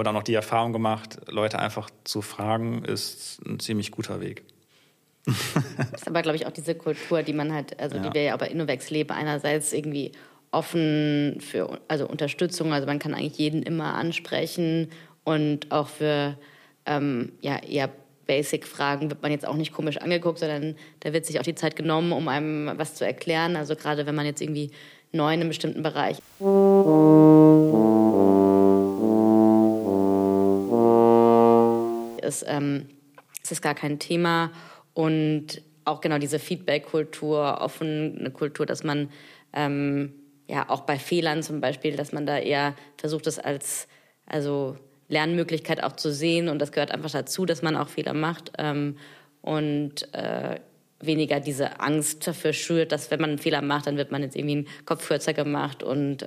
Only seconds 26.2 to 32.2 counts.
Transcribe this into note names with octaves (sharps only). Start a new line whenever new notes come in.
G3
D#3
A2
G2
A2
G2
A#2